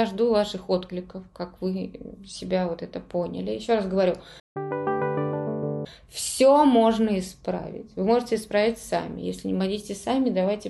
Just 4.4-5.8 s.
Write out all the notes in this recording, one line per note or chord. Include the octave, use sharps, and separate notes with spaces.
D3 G4
D4 B4
A3 G4
D3 B4
D3 D5
D4
A3
D3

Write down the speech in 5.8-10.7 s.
все можно исправить. Вы можете исправить сами. Если не можете сами, давайте